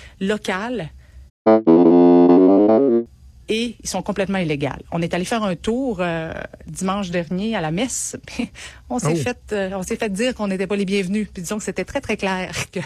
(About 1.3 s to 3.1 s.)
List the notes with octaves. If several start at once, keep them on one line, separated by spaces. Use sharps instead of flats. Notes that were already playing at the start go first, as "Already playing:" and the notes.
A2
E2
F2
E2
F2
F2
F#2
G2
G#2
A2
C#3
A#2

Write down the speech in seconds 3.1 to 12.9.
et ils sont complètement illégaux. On est allé faire un tour euh, dimanche dernier à la messe. on s'est oh. fait euh, on s'est fait dire qu'on n'était pas les bienvenus. Puis disons que c'était très très clair